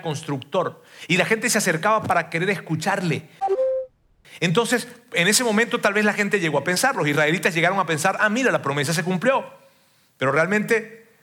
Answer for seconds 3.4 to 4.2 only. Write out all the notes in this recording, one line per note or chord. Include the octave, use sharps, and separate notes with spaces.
G5
G4
C5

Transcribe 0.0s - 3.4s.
constructor. Y la gente se acercaba para querer escucharle.